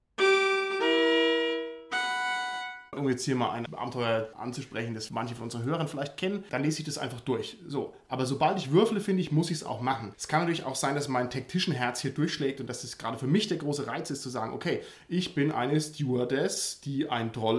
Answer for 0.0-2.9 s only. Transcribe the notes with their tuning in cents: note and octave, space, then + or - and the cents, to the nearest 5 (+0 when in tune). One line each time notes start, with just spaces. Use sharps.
G4 -20 D6 +0
E4 -5 A#4 +35
F#5 +0 B5 +0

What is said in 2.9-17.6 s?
Um jetzt hier mal ein Abenteuer anzusprechen, das manche von unseren Hörern vielleicht kennen, dann lese ich das einfach durch. So. Aber sobald ich würfle, finde ich, muss ich es auch machen. Es kann natürlich auch sein, dass mein Tactician-Herz hier durchschlägt und dass es gerade für mich der große Reiz ist, zu sagen, okay, ich bin eine Stewardess, die ein Troll